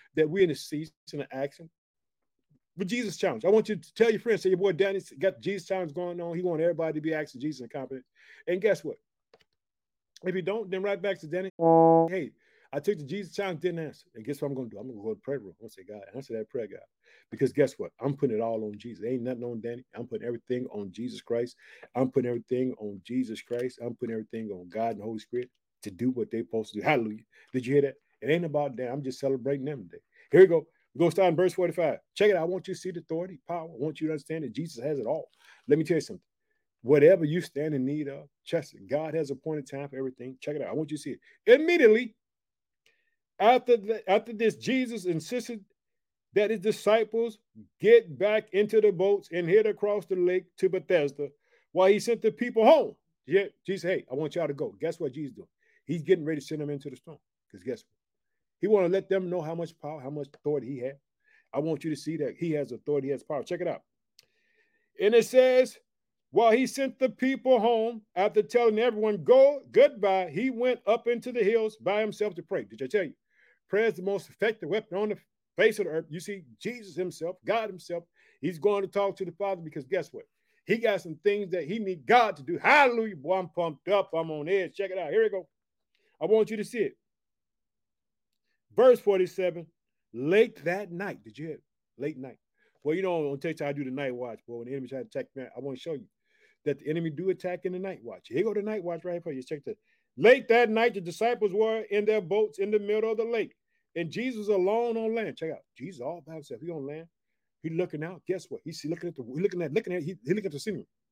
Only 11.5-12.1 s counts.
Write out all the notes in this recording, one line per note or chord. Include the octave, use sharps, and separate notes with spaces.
E3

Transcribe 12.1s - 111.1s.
Hey, I took the Jesus challenge, didn't answer. And guess what I'm going to do? I'm going to go to prayer room. I'm to say, God, answer that prayer, God. Because guess what? I'm putting it all on Jesus. Ain't nothing on Danny. I'm putting everything on Jesus Christ. I'm putting everything on Jesus Christ. I'm putting everything on God and Holy Spirit to do what they're supposed to do. Hallelujah. Did you hear that? It ain't about that. I'm just celebrating them today. Here we go. To start in verse 45. Check it out. I want you to see the authority, power. I want you to understand that Jesus has it all. Let me tell you something. Whatever you stand in need of, trust it. God has appointed time for everything. Check it out. I want you to see it. Immediately after, the, after this, Jesus insisted that his disciples get back into the boats and head across the lake to Bethsaida while he sent the people home. Yeah, Jesus, hey, I want y'all to go. Guess what Jesus doing? He's getting ready to send them into the storm. Because guess what? He want to let them know how much power, how much authority he had. I want you to see that he has authority, he has power. Check it out. And it says, while he sent the people home after telling everyone, go goodbye, he went up into the hills by himself to pray. Did I tell you? Prayer is the most effective weapon on the face of the earth. You see, Jesus himself, God himself, he's going to talk to the Father because guess what? He got some things that he need God to do. Hallelujah. Boy, I'm pumped up. I'm on edge. Check it out. Here we go. I want you to see it. Verse 47, late that night. Did you hear? Late night. Well, you know, on TikTok, I do the night watch, boy. When the enemy try to attack me, I want to show you that the enemy do attack in the night watch. Here go the night watch right for you. Check that. Late that night, the disciples were in their boats in the middle of the lake, and Jesus alone on land. Check out. Jesus all by himself. He on land. He looking out. Guess what? He's looking at the he looking at looking at he, he looking at the scenery.